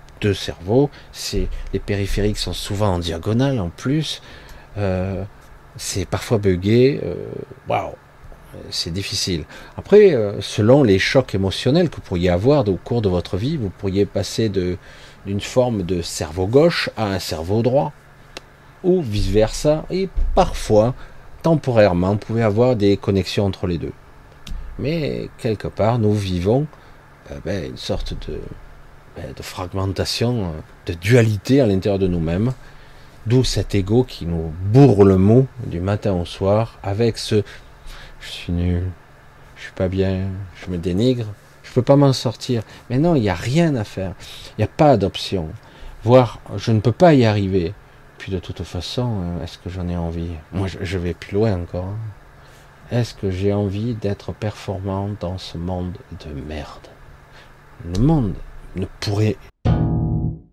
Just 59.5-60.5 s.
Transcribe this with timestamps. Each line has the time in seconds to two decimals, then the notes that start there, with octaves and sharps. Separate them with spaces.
59.65 D#1 A1 G2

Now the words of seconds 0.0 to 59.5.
deux cerveaux, les périphériques sont souvent en diagonale en plus. Euh, c'est parfois buggé. Euh, waouh, c'est difficile. Après, euh, selon les chocs émotionnels que vous pourriez avoir au cours de votre vie, vous pourriez passer d'une forme de cerveau gauche à un cerveau droit, ou vice-versa, et parfois, temporairement, vous pouvez avoir des connexions entre les deux. Mais quelque part, nous vivons ben, une sorte de, ben, fragmentation, euh, de dualité à l'intérieur de nous-mêmes, d'où cet ego qui nous bourre le mot du matin au soir, avec ce je suis nul, je suis pas bien, je me dénigre, je peux pas m'en sortir. Mais non, il n'y a rien à faire. Il n'y a pas d'option. Voire, je ne peux pas y arriver. Puis de toute façon, euh, est-ce que j'en ai envie? Moi, je vais plus loin encore. Hein. Est-ce que j'ai envie d'être performant dans ce monde de merde? Le monde ne pourrait